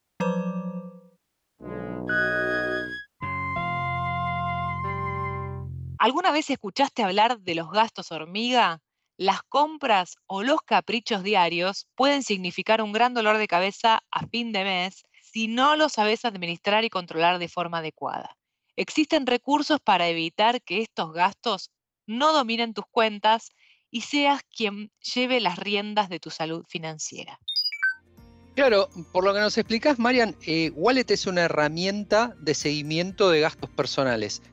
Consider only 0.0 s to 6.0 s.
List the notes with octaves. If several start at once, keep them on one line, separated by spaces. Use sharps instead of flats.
F3 F#3 B4 C5 D6
B1 D3 F3 G#3
F#4 D#5 F#6 G#6
F#2 C#3 C6
F1 F3 F5
G3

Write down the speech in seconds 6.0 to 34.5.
¿Alguna vez escuchaste hablar de los gastos hormiga? Las compras o los caprichos diarios pueden significar un gran dolor de cabeza a fin de mes si no lo sabes administrar y controlar de forma adecuada. Existen recursos para evitar que estos gastos no dominen tus cuentas y seas quien lleve las riendas de tu salud financiera. Claro, por lo que nos explicas, Marian, eh, Wallet es una herramienta de seguimiento de gastos personales.